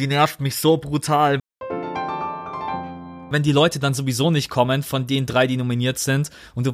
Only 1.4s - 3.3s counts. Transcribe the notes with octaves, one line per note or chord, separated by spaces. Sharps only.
C5
D3 F3 C4 F4 A4
F5 A5
G5 C6
A5 D6
A5 D6
D6
C6
A5
F2 F3 C4 G5 C6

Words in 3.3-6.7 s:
Wenn die Leute dann sowieso nicht kommen, von den drei, die nominiert sind, und du